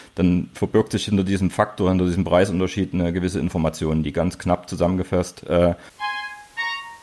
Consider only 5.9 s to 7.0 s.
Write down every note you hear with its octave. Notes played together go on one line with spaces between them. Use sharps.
G#5 C6
A#5 C#6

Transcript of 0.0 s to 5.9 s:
dann verbirgt sich hinter diesem Faktor, hinter diesem Preisunterschied eine gewisse Information, die ganz knapp zusammengefasst äh,